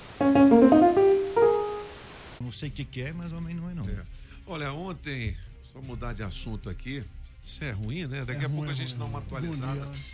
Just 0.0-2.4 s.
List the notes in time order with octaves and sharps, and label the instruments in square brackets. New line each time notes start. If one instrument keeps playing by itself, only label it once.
[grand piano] C#4
C#4
A#3
C4
D#4
F4
G4
A#4
G#4